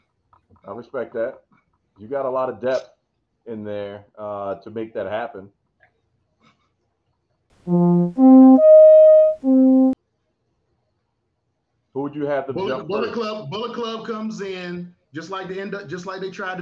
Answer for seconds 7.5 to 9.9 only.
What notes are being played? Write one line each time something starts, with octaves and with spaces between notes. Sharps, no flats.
F3
C4
D#5
C4